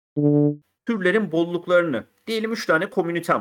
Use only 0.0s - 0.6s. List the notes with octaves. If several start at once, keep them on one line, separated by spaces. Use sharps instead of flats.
D3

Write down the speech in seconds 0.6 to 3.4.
türlerin bolluklarını diyelim 3 tane komünitem